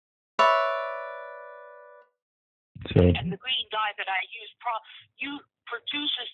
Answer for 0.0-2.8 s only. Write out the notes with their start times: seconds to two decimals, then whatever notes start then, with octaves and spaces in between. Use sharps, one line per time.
0.39 B4 C#5 D5 E5